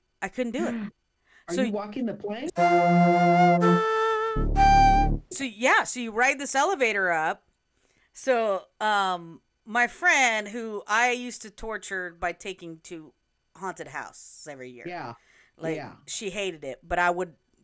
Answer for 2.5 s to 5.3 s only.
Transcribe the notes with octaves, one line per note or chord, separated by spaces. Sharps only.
F3 F5
A4
D1
G5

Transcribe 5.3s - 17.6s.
So yeah, so you ride this elevator up. So um, my friend who I used to torture by taking to haunted house every year. yeah. Like yeah. she hated it, but I would